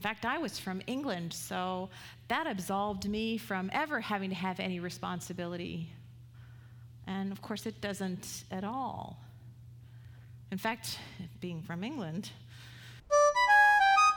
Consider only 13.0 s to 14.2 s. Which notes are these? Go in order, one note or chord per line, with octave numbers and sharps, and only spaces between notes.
D5
B5
G#5
G5
D#6